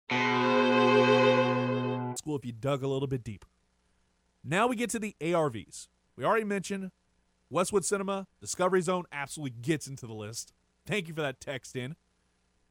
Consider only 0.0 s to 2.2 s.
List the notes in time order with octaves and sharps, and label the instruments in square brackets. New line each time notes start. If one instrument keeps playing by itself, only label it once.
[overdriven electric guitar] B2 [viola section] F#4 G#4 C5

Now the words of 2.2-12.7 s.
school if you dug a little bit deeper. Now we get to the ARVs. We already mentioned Westwood Cinema, Discovery Zone absolutely gets into the list. Thank you for that text in